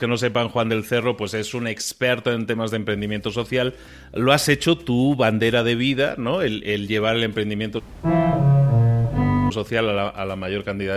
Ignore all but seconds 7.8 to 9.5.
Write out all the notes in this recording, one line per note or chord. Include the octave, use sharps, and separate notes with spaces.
E3 F3
C#3
A#2
G1 B3